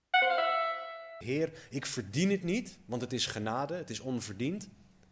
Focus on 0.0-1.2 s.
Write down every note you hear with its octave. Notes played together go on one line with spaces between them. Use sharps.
F#5
C5
F5
E5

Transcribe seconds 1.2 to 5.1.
Heer, ik verdien het niet, want het is genade, het is onverdiend.